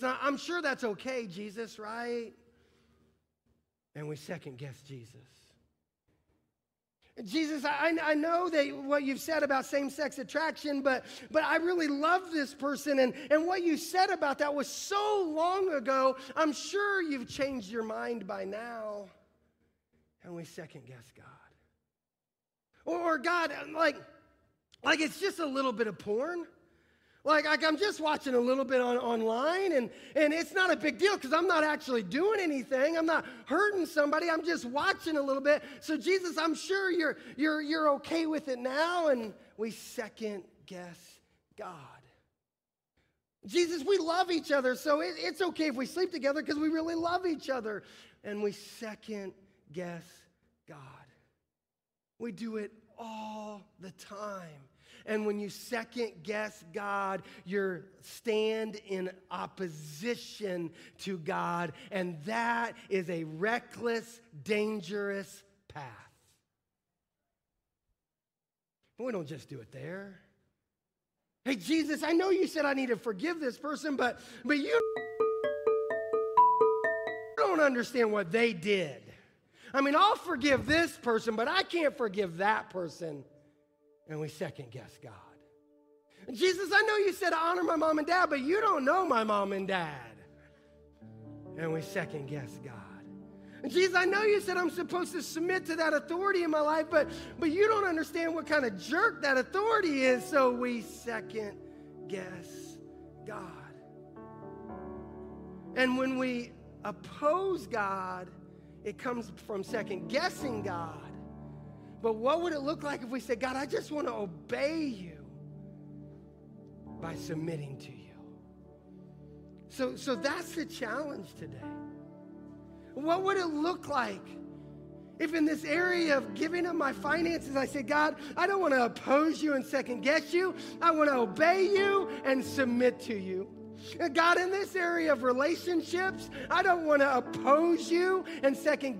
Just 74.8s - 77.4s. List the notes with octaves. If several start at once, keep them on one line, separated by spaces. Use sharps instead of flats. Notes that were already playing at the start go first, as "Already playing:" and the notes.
Already playing: A4
F5
A4
D5
A4
E5
A4
B5
A4
E5
F5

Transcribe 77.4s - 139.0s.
don't understand what they did. I mean, I'll forgive this person, but I can't forgive that person. And we second guess God. Jesus, I know you said to honor my mom and dad, but you don't know my mom and dad. And we second guess God. Jesus, I know you said I'm supposed to submit to that authority in my life, but, but you don't understand what kind of jerk that authority is, so we second guess God. And when we oppose God, it comes from second guessing God. But what would it look like if we said, God, I just want to obey you by submitting to you? So, so that's the challenge today. What would it look like if in this area of giving up my finances, I said, God, I don't want to oppose you and second guess you. I want to obey you and submit to you. Eh, God, in this area of relationships, I don't want to oppose you and second